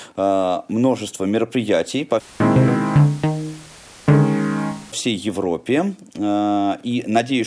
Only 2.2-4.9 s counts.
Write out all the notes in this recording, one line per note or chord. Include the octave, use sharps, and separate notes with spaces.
A#2 D#3 G#3 C4 E4
C3
B2
D3
D#3
D3 D#3 G#3 C#4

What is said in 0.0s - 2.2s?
а, множество мероприятий по